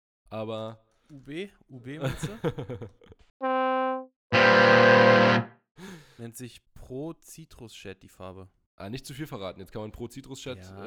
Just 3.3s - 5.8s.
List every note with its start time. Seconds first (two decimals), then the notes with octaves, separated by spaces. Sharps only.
3.42 C4
4.33 A#2 G3 B4 C5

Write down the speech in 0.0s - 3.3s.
Aber UB, UB meinst du?